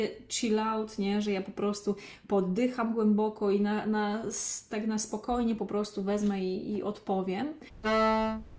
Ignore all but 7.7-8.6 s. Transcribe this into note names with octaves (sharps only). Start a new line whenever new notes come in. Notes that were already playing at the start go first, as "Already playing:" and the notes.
A3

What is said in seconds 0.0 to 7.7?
chill out, nie? Że ja po prostu poddycham głęboko i na, na, tak na spokojnie po prostu wezmę i, i odpowiem.